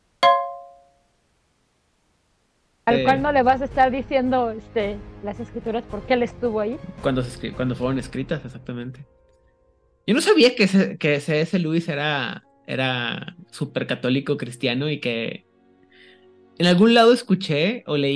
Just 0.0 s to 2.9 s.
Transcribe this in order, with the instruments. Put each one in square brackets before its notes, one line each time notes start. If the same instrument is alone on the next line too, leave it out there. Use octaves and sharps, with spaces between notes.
[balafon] C#5 F5 C6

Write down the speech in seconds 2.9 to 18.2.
Al cual no le vas a estar diciendo este, las escrituras porque él estuvo ahí. Cuando, se, cuando fueron escritas, exactamente. Yo no sabía que ese, que ese Luis era, era súper católico cristiano y que en algún lado escuché o leí.